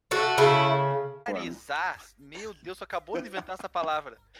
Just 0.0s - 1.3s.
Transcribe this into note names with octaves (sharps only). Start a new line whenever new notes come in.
A3 F#4
C#3 E4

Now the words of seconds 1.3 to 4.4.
Sumarizar? Meu Deus, tu acabou de inventar essa palavra.